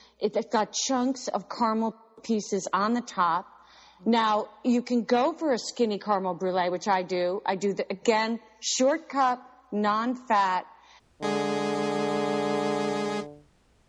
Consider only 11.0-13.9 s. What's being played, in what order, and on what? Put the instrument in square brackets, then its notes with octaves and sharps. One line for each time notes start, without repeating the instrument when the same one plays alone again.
[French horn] D3 [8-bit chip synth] G#3 G#4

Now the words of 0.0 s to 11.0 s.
it, it's got chunks of caramel pieces on the top. Now, you can go for a skinny caramel brulee, which I do. I do the, again, short cup, non-fat.